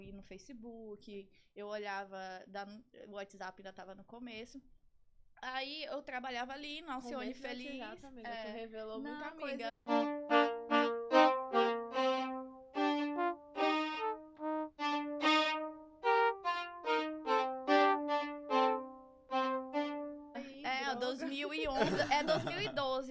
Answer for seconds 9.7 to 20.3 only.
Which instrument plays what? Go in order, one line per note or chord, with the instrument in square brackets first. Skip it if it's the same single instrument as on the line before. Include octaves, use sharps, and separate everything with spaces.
[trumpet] A#3 [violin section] D4
[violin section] A#3 [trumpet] D4
[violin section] A#3 [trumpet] D4
[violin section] C4 [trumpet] D#4
[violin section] A#3 [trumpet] G4
[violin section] C4
[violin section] D4 [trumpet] G4
[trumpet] F4
[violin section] D#4 [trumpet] G4
[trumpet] A4
D#4
[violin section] D4
D#4
[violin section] G4 [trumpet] A#4
[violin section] F4
[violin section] D#4 [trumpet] A#4
[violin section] C4 [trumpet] A4
[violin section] D4 [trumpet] G4
[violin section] D4
[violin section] C4 [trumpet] A4
[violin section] C4 [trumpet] C5
[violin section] D4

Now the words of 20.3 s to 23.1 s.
aí. É, droga. 2011. É 2012